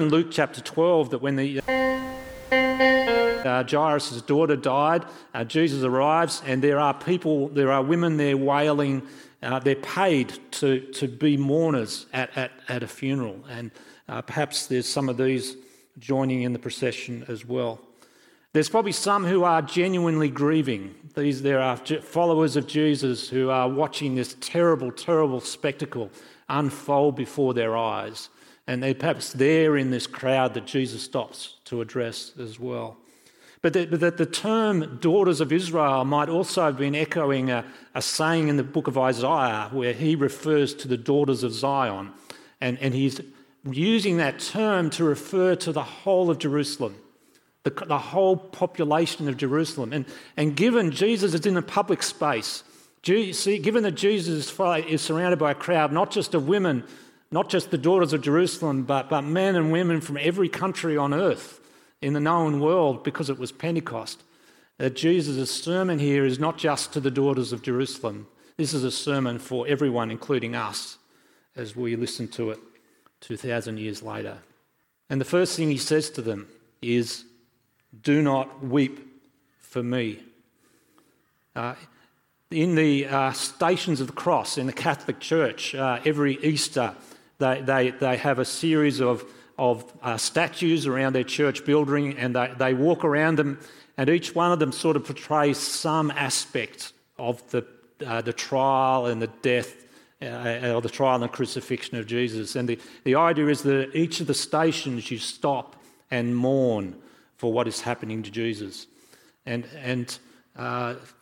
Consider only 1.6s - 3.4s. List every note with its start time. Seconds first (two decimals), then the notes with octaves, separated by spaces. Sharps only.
1.68 C4
2.52 C4
2.80 C4
3.07 A#3